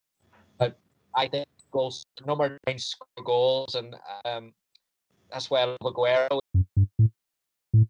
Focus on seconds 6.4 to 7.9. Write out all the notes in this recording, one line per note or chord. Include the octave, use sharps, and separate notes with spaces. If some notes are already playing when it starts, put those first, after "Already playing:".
F#2
G2
A2
A2